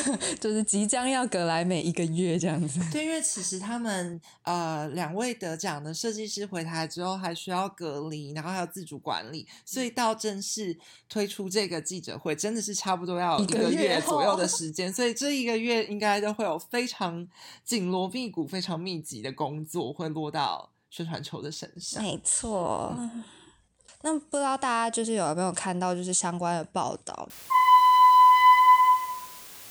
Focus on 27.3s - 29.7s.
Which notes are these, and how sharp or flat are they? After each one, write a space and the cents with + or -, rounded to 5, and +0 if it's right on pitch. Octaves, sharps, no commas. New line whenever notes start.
B5 +30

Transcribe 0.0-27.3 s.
就是即将要格莱美一个月这样子。对，因为其实他们呃两位得奖的设计师回台之后还需要隔离，然后还有自主管理，所以到正式推出这个记者会，真的是差不多要一个月左右的时间。所以这一个月应该都会有非常紧锣密鼓、非常密集的工作会落到宣传球的身上。没错。那不知道大家就是有没有看到就是相关的报道？